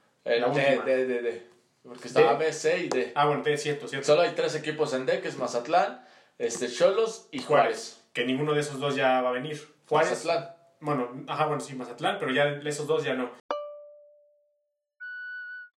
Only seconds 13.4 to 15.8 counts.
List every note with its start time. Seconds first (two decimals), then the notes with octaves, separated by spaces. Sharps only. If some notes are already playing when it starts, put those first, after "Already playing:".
13.51 D5
15.01 F#6